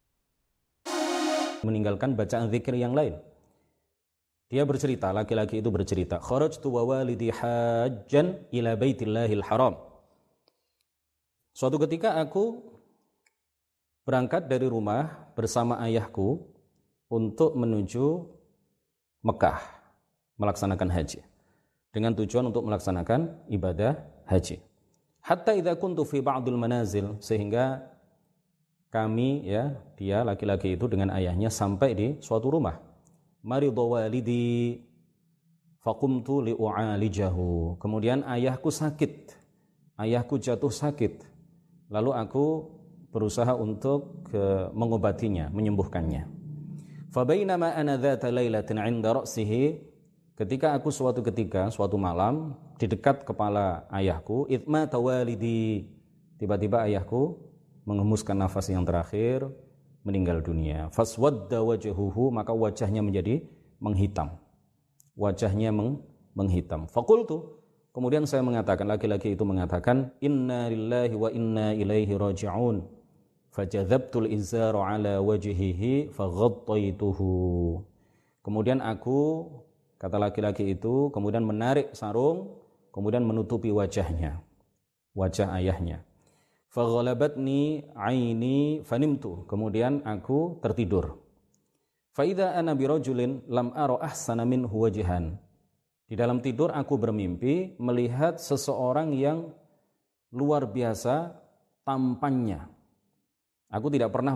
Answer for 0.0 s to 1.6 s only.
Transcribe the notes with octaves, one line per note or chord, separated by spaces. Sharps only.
C#4 D#4 F4 D#5 F#5